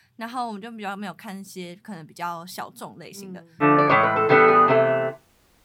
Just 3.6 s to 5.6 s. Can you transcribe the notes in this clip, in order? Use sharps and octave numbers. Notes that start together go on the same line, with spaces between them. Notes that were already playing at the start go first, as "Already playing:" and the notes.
Already playing: D3 F3 A3 D4
D5
A2 E3 G#3 C#5
B4
A4
A2 E3 G3 B3 D4 A4
G#4
C3 E3 A3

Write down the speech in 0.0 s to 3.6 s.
然后我们就比较没有看一些可能比较小众类型的，